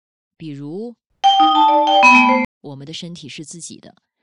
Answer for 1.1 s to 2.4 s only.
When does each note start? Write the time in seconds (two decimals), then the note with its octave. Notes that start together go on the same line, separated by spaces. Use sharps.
1.24 G5
1.40 D#4
1.55 A5
1.68 D5
1.87 G5
2.03 B3
2.15 A3
2.29 C5